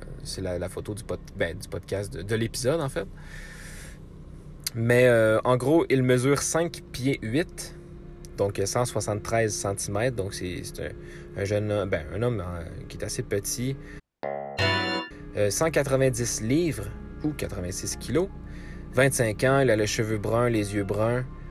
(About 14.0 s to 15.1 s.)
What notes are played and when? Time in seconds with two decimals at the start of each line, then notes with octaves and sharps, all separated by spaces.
14.23 C#2
14.59 G2 F#3 B3 E4 F#4 F6 A6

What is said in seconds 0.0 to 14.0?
c'est la, photo du, ben, podcast de, de l'épisode en fait. Mais en gros, il mesure 5 pieds 8, donc 173 cm. Donc c'est un, un, jeune ben, un homme euh, qui est assez petit.